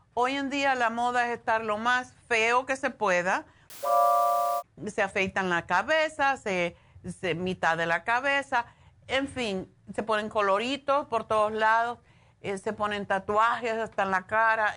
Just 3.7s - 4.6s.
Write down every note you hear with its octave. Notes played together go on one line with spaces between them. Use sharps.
C#5 D5 F5 B5 D6